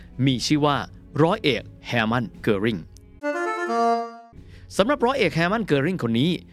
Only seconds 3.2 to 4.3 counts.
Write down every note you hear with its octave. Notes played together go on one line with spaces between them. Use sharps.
D4
F4
A4
F4
A#3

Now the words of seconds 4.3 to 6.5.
สำหรับร้อยเอกแฮมันเกอริงคนนี้